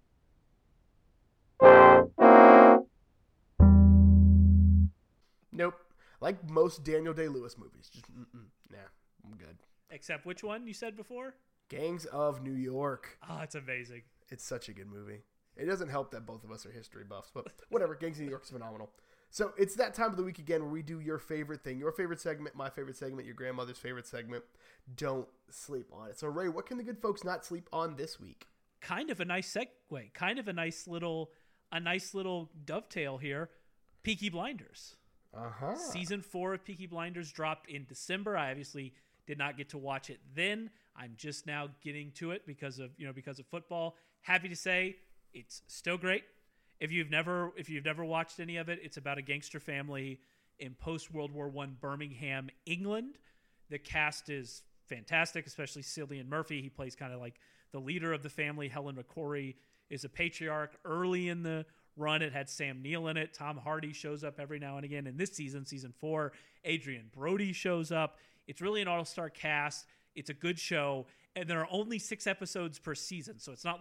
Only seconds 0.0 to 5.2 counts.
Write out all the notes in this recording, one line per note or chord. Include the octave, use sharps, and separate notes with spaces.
A#1 F2 G4 C5
A#3 C4 C#4 D#4 E4 F#4
E2 G3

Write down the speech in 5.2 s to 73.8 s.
nope. Like most Daniel Day Lewis movies, just nah, I'm good. Except which one you said before? Gangs of New York. Oh, it's amazing. It's such a good movie. It doesn't help that both of us are history buffs, but whatever. Gangs of New York is phenomenal. So it's that time of the week again where we do your favorite thing, your favorite segment, my favorite segment, your grandmother's favorite segment. Don't sleep on it. So Ray, what can the good folks not sleep on this week? Kind of a nice segue. Kind of a nice little a nice little dovetail here. Peaky Blinders. Uh huh. Season four of Peaky Blinders dropped in December. I obviously did not get to watch it then. I'm just now getting to it because of you know because of football. Happy to say it's still great. If you've never if you've never watched any of it, it's about a gangster family in post World War One Birmingham, England. The cast is fantastic, especially Cillian Murphy. He plays kind of like the leader of the family. Helen McCrory is a patriarch. Early in the run, it had Sam Neill in it. Tom Hardy shows up every now and again. In this season, season four, Adrien Brody shows up. It's really an all star cast. It's a good show, and there are only six episodes per season, so it's not